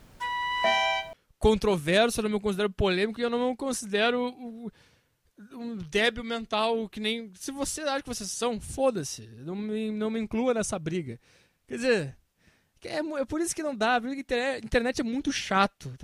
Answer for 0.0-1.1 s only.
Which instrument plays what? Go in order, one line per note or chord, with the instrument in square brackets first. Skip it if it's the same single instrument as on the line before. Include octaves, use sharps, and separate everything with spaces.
[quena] B5
[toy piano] E5 [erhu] G5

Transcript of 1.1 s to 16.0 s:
controverso, eu não me considero polêmico e eu não me considero um débil mental que nem. Se você acha que vocês são, foda-se. Não me, não me inclua nessa briga. Quer dizer, é, é por isso que não dá. A internet é muito chato.